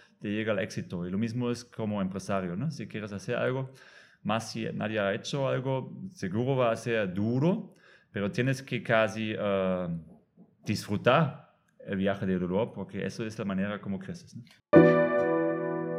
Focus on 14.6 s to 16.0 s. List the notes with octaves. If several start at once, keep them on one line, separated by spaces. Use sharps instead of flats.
E3 B3 F#4 B4 D5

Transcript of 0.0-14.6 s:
te llega al éxito. Y lo mismo es como empresario, ¿no? Si quieres hacer algo, más si nadie ha hecho algo, seguro va a ser duro, pero tienes que casi eh, disfrutar el viaje del dolor, porque eso es la manera como creces.